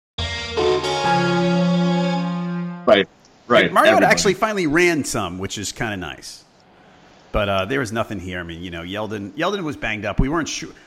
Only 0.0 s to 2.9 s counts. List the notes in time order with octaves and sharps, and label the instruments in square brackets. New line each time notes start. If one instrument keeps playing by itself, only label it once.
[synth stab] E2 [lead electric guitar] A#3
[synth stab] D3 F#4 A4 [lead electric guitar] D#4 F4
[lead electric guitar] C#4 [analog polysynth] A#4
[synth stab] C#3 G#5 F6 [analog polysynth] F3